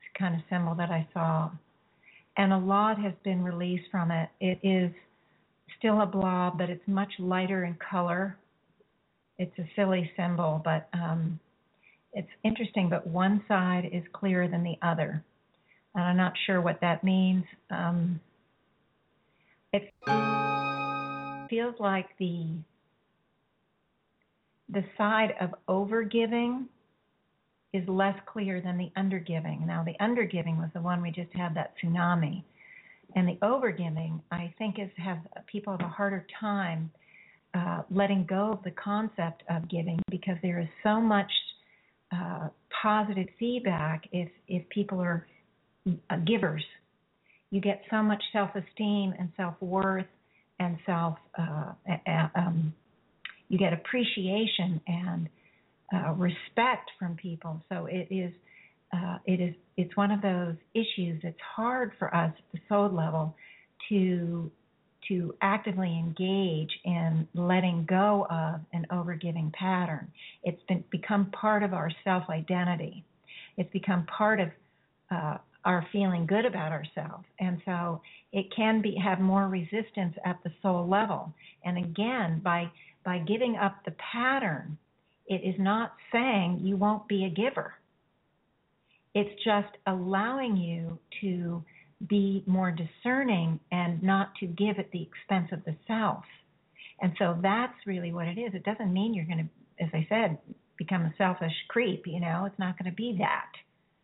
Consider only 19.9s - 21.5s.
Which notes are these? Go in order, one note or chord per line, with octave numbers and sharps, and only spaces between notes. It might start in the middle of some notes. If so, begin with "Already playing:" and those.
C#3 A3 G#5 D#6 G6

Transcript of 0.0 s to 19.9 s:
kind of symbol that I saw. And a lot has been released from it. It is still a blob, but it's much lighter in color. It's a silly symbol, but um, it's interesting. But one side is clearer than the other, and I'm not sure what that means. Um, it